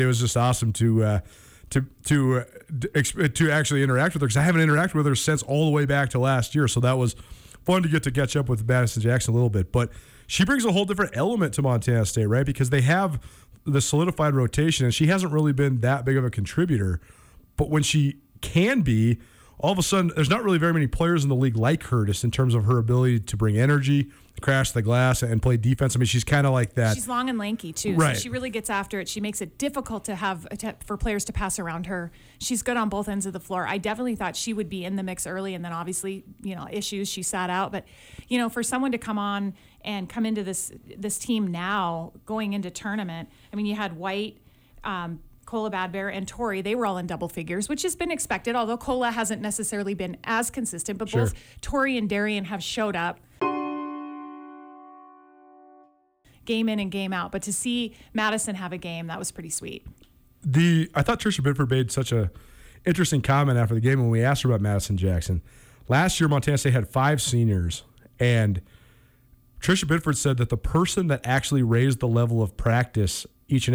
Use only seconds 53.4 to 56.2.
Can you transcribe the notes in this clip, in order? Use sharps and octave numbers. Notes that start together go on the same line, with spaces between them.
D4 F#4 C6 D#7